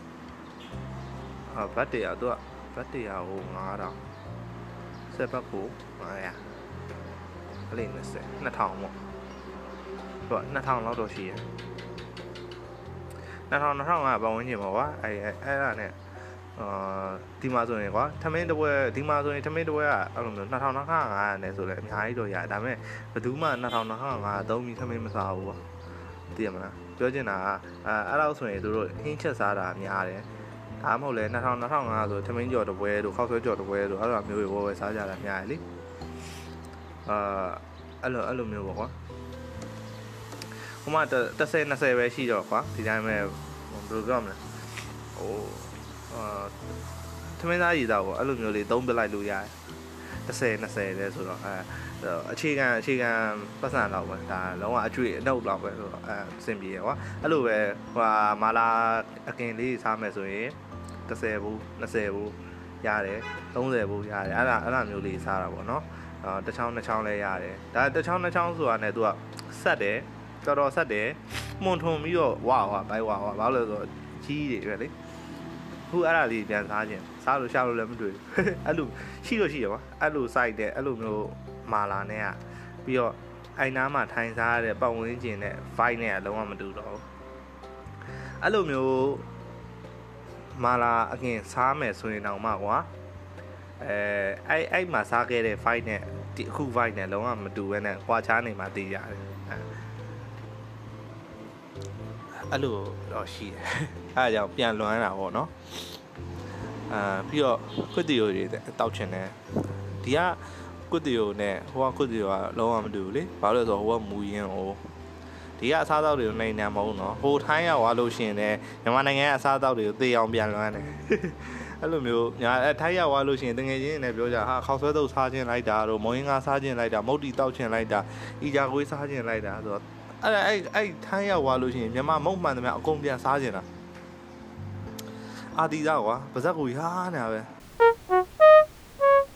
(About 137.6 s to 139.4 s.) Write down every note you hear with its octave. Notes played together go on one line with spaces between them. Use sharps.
A#4
F#4
D#5
C#5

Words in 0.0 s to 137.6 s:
အာဘတ်တရားသူက ဘတ်တရားကို9000 10ဘတ်ကို 900 အဲ့လေး20 2000ပေါ့ သူက2000လောက်တော့ရှိရ 2000 2500ပတ်ဝန်းကျင်ပါကွာအဲ့အဲ့ဒါနဲ့ အာ ဒီမှာဆိုရင်ကွာထမင်းတစ်ပွဲဒီမှာဆိုရင်ထမင်းတစ်ပွဲကအဲ့လိုမျိုး2500နဲ့ဆိုလဲအများကြီးတော့ရတယ်ဒါပေမဲ့ ဘယ်သူမှ 2500သုံးပြီးထမင်းမစားဘူးကွာ သိရမလားပြောချင်တာကအဲအဲ့လောက်ဆိုရင်သူတို့ဟင်းချက်စားတာများတယ် ဒါမှမဟုတ်လဲ2000 2500ဆိုထမင်းကြော်တစ်ပွဲတို့ခောက်ဆွဲကြော်တစ်ပွဲတို့အဲ့လိုမျိုးတွေဝယ်ဝယ်စားကြတာများတယ်လေ အာအဲ့လိုအဲ့လိုမျိုးပေါ့ကွာ ဟိုမှာ30 20ပဲရှိတော့ကွာဒီတိုင်းပဲဘယ် လိုပြောမလဲဟိုအာသမင်းသားရည်သားပေါ့အဲ့လိုမျိုးလေးသုံးပလိုက်လို့ရတယ် 30 20လဲဆိုတော့အဲ အခြေခံအခြေခံပတ်စံတော့ပဲဒါလုံးဝအကျွေးအနှုတ်တော့ပဲဆိုတော့အဲအဆင်ပြေရကွာအဲ့လိုပဲဟိုမာလာအကင်လေးစားမယ်ဆိုရင် 30ဘူး20ဘူး ရတယ် 30ဘူးရတယ်အဲ့ဒါအဲ့ဒါမျိုးလေးစားတာပေါ့နော် အာတစ်ချောင်းနှစ်ချောင်းလဲရတယ်ဒါတစ်ချောင်းနှစ်ချောင်းဆိုတာနဲ့သူကဆက်တယ်တော်တော်ဆက်တယ်မှုန်ထုံပြီးတော့ဝါဝါဘိုက်ဝါဝါဘာလို့လဲဆိုတော့ကြီးတွေပဲလေခုအဲ့ဒါလေးပြန်စားခြင်းစားလို့ရှာလို့လည်းမတွေ့ဘူးအဲ့လို ရှိလို့ရှိရပါအဲ့လို site တဲ့အဲ့လိုမျိုး မာလာနဲ့ကပြီးတော့ အိုင်နာမှာထိုင်စားရတဲ့ပတ်ဝန်းကျင်နဲ့ vibe နဲ့ကလုံးဝမတူတော့ဘူး အဲ့လိုမျိုးမာလာအခင်စားမယ်ဆိုရင်တော့မှကွာအဲ အဲ့အဲ့မှာစားခဲ့တဲ့ vibe နဲ့ ဒီအခု vibe နဲ့လုံးဝမတူဘဲနဲ့ကွာခြားနေမှသိရတယ် အဲ့လိုတော့ရှိတယ်အဲ့ဒါကြောင့်ပြန်လွမ်းတာပေါ့နော်အာပြီးတော့ကွတ်တီယိုတွေတောက်ချင်တယ်ဒီကကွတ်တီယိုနဲ့ဟိုကကွတ်တီယိုကလုံးဝမတူဘူးလေဘာလို့လဲဆိုတော့ဟိုကမူရင်းဟိုဒီကအစားအသောက်တွေကိုနိုင်နေမဟုတ်နော်ဟိုထိုင်းရောက်သွားလို့ရှိရင်လည်းမြန်မာနိုင်ငံကအစားအသောက်တွေကိုသေအောင်ပြန်လွှမ်းတယ်အဲ့လိုမျိုးညာအဲထိုင်းရောက်သွားလို့ရှိရင်တငယ်ချင်းတွေပြောကြဟာခေါက်ဆွဲတုပ်စားခြင်းလိုက်တာတို့မောင်းရင်းကားစားခြင်းလိုက်တာမုတ်တီတောက်ခြင်းလိုက်တာအီဂျာကွေးစားခြင်းလိုက်တာဆိုတော့အဲ့အဲ့အဲ့ထိုင်းရောက်သွားလို့ရှိရင်မြန်မာမုတ်မှန်တယ်များအကုန်ပြန်စားခြင်းတာအာတီသားကွာပါဇက်ကိုရာနေတာပဲ